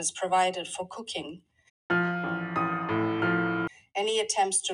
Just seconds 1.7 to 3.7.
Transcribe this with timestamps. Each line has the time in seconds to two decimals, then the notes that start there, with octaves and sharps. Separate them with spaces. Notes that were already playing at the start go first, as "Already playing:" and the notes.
1.90 F3 F6
2.24 A1
2.56 A1 D#6
2.89 A2
3.22 F3 F6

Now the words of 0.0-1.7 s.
is provided for cooking,